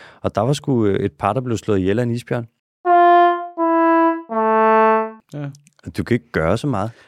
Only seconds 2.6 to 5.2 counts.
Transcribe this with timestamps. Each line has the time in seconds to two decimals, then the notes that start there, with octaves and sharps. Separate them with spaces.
2.87 F4
3.59 E4
4.32 A3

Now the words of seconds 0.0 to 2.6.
Og der var sgu øh, et par, der blev slået ihjel af en isbjørn.